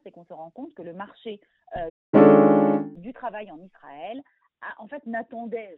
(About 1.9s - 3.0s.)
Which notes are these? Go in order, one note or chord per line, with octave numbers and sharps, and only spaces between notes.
D#3 G#3 C#4 D4 F4 A4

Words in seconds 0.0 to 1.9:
c'est qu'on se rend compte que le marché euh,